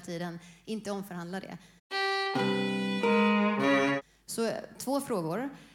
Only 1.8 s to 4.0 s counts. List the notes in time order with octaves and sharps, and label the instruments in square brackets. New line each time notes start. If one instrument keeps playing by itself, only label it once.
[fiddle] G4
[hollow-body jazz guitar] G2 C3 [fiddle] B4
[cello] G#3 [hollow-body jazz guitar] A#4
[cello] C#3 [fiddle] C#5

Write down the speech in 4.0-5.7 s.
Så två frågor.